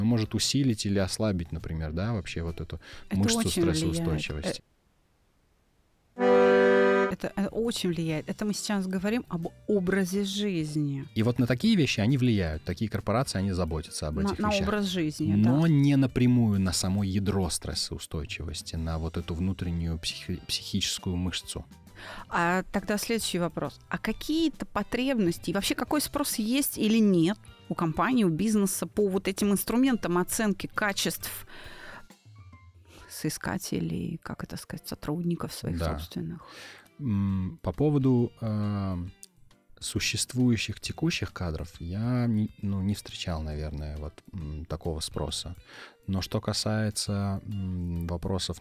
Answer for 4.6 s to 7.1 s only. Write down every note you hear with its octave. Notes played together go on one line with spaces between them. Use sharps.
G3 B3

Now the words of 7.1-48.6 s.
Это, это очень влияет. Это мы сейчас говорим об образе жизни. И вот на такие вещи они влияют. Такие корпорации, они заботятся об На, этих на вещах. образ жизни, но да. не напрямую на само ядро стрессоустойчивости, на вот эту внутреннюю психи- психическую мышцу. А тогда следующий вопрос. А какие-то потребности, и вообще какой спрос есть или нет у компании, у бизнеса по вот этим инструментам оценки качеств соискателей, как это сказать, сотрудников своих Да. собственных? По поводу э, существующих текущих кадров я не, ну, не встречал, наверное, вот такого спроса. Но что касается вопросов